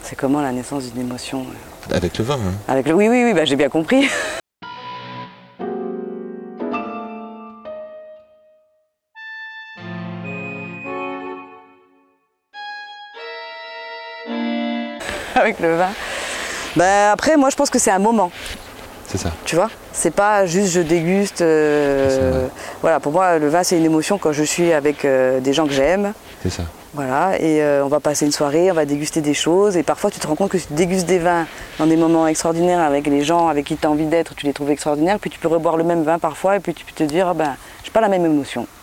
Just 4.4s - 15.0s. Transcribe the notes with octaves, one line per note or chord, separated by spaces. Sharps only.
B1 A#4 B5
B3
F#3 G#3 A#3 C4 F#4 G4
G#3 B3 D4 E4 A#4
A3 F5 D6 E7
D#5
A5
A2 F3
C#3 D#7
C#4 F#4 A4
G#5
A#4 E5
A#3 D4 E4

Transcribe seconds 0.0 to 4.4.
C'est comment la naissance d'une émotion Avec le vin, hein Avec le... Oui, oui, oui, bah, j'ai bien compris.